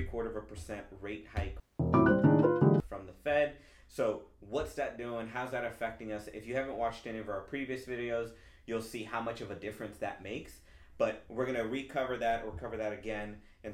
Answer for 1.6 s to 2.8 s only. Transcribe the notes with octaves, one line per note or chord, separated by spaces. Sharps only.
E1
D#1 A2 C3 F#3 E4 D6
G3 C5 F#6
A2 D#3 A#3 D4 G#4
F4 B4
A#2 D3 E3 G#3 G4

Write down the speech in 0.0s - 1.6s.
quarter of a percent rate hike